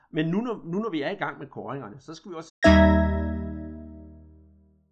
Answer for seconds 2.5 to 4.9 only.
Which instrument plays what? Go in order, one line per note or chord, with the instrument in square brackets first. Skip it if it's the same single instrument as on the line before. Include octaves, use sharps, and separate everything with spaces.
[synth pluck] D#2 G3 D#4 E5 G#6 A#6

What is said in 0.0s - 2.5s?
Men nu når, nu når vi er i gang med koringerne, så skal vi også